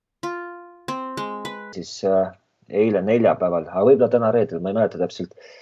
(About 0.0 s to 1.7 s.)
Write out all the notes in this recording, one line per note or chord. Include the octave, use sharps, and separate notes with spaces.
F4
C4
G#3
B4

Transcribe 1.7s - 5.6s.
siis äh, eile neljapäeval, aga võib-olla täna reedel, ma ei mäleta täpselt